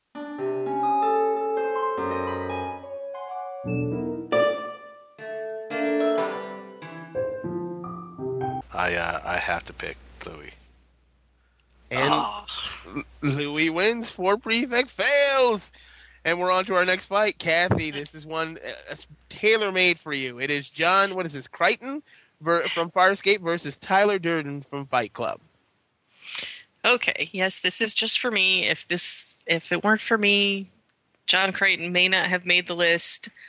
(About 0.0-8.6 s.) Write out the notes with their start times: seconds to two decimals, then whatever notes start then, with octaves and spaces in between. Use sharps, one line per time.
0.15 D4
0.38 C3
0.66 C#4
0.83 D#6
1.02 A4
1.36 A4
1.57 C5
1.75 C6
1.97 F#2
2.11 D#5
2.27 B5
2.49 G#5
2.83 C#5
3.14 F#5 G#5 C6
3.27 C#5 F#5 D6
3.64 E2 B2 F#3 D4 A4 E7
3.90 B3 D#4 E4 A#4
4.32 D5
5.18 A3
5.70 A3 A#3 D4
6.00 E5
6.18 C3 G3 B4
6.82 E3
7.15 C5
7.44 F3
7.84 D6
8.18 C3
8.41 G5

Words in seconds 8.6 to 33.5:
I uh, I have to pick Louis. And Louis wins. Ford Prefect fails. And we're on to our next fight. Kathy, this is one uh, tailor made for you. It is John, what is this, Crichton ver- from Farscape versus Tyler Durden from Fight Club. Okay, yes, this is just for me. If this if it weren't for me, John Crichton may not have made the list.